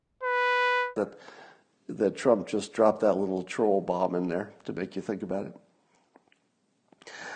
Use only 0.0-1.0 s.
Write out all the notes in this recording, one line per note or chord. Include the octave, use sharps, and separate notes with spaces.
B4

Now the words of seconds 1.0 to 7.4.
that that Trump just dropped that little troll bomb in there to make you think about it.